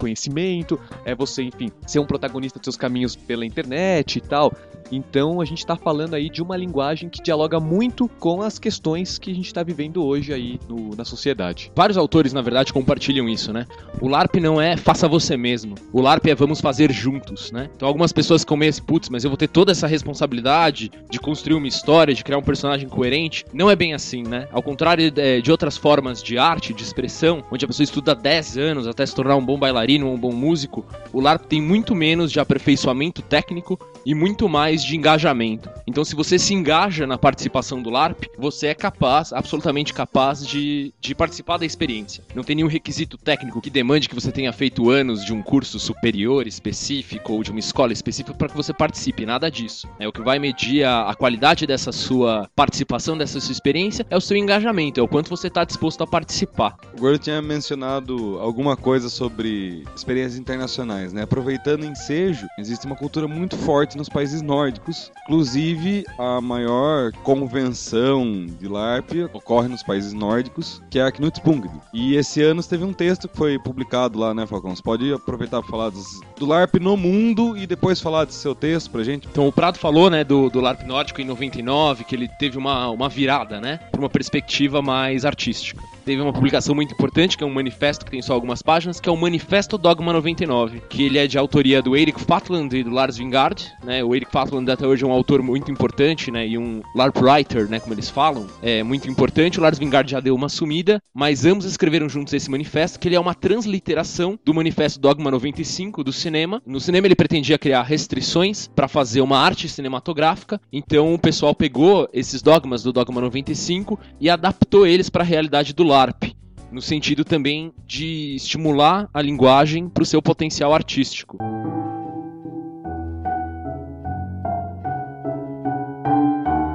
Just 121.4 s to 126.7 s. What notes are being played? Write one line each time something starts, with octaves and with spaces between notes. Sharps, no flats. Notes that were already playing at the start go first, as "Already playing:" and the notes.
Already playing: A2 G5
E3
E3
E3
E2 F#5
E2 F#5
C#3 E5
F#1 F#5
C#2 F5
C#3 F#5
C#3 E5
C#3 F#5
D3 G5
D#2 F#5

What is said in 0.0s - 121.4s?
conhecimento, é você, enfim, ser um protagonista dos seus caminhos pela internet e tal. Então a gente está falando aí de uma linguagem que dialoga muito com as questões que a gente está vivendo hoje aí no, na sociedade. Vários autores, na verdade, compartilham isso, né? O LARP não é faça você mesmo. O LARP é vamos fazer juntos, né? Então algumas pessoas comem esse putz, mas eu vou ter toda essa responsabilidade de construir uma história, de criar um personagem coerente. Não é bem assim, né? Ao contrário de, de outras formas de arte, de expressão, onde a pessoa estuda 10 anos até se tornar um bom bailarino, um bom músico, o LARP tem muito menos de aperfeiçoamento técnico e muito mais de engajamento. Então, se você se engaja na participação do LARP, você é capaz, absolutamente capaz, de, de participar da experiência. Não tem nenhum requisito técnico que demande que você tenha feito anos de um curso superior específico ou de uma escola específica para que você participe. Nada disso. É o que vai medir a, a qualidade dessa sua participação, dessa sua experiência, é o seu engajamento, é o quanto você está disposto a participar. O Gordo tinha mencionado alguma coisa sobre experiências internacionais, né? Aproveitando o ensejo, existe uma cultura muito forte nos países nórdicos. Inclusive, a maior convenção de LARP ocorre nos países nórdicos, que é a Knutspunkt. E esse ano teve um texto que foi publicado lá, né, Falcão? Você pode aproveitar para falar dos, do LARP no mundo e depois falar do seu texto pra gente? Então, o Prado falou, né, do, do LARP nórdico em 99, que ele teve uma, uma virada, né, para uma perspectiva mais artística teve uma publicação muito importante, que é um manifesto que tem só algumas páginas, que é o Manifesto Dogma 99, que ele é de autoria do Eric Fatland e do Lars Vingard, né? O Eric Fatland até hoje é um autor muito importante, né? E um LARP writer, né? Como eles falam, é muito importante. O Lars Vingard já deu uma sumida, mas ambos escreveram juntos esse manifesto, que ele é uma transliteração do Manifesto Dogma 95 do cinema. No cinema ele pretendia criar restrições para fazer uma arte cinematográfica, então o pessoal pegou esses dogmas do Dogma 95 e adaptou eles para a realidade do LARP LARP, no sentido também de estimular a linguagem para o seu potencial artístico.